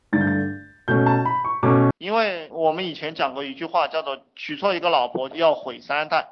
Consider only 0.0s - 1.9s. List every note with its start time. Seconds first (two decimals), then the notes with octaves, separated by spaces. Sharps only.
0.13 G2 D3 A3 D4 A6
0.21 G6
0.27 A6
0.88 B2 A3 C#4 G6
1.06 A5
1.25 B5
1.45 C#6
1.63 B2 A3 C#4 D6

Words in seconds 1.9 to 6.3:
因为我们以前讲过一句话，叫做娶错一个老婆要毁三代。